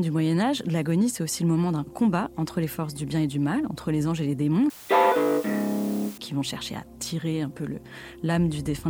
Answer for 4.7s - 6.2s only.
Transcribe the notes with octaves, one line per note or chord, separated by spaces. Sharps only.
G4 B4 C5 F5 A5 B5
D3 B4
G#2 C#3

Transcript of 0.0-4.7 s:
du Moyen Âge, l'agonie, c'est aussi le moment d'un combat entre les forces du bien et du mal, entre les anges et les démons,